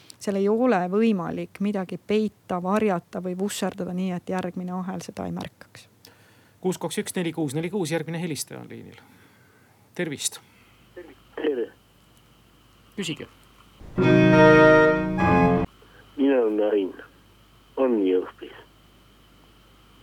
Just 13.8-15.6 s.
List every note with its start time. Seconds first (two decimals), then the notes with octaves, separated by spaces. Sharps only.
13.98 C3 D#3 F#3 D#4
14.32 A#4 D#5
15.18 F2 G#5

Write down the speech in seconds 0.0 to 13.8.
seal ei ole võimalik midagi peita, varjata või vusserdada nii, et järgmine ahel seda ei märkaks. kuus, kaks, üks, neli, kuus, neli, kuus, järgmine helistaja on liinil. tervist. tere. küsige.